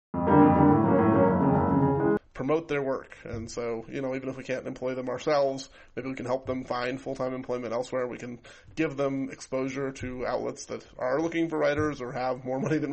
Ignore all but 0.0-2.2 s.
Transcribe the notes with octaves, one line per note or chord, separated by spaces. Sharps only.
F2
D3 G3 A#3
F2
D3 G3 A#3
A2
F#3 A#3 C#4
A2
F#3 A#3 C#4
F#1
F2 C#3
F#1
F2 C#3
C#3
E3 G#3